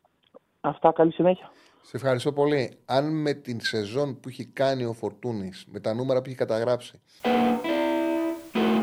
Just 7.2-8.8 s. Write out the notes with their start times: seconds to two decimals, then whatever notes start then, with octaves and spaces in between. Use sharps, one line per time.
7.25 A#3 D4 G4 B4 E5 F#5
7.64 E4 D5
8.55 A3 E4 F#4 A4 A#4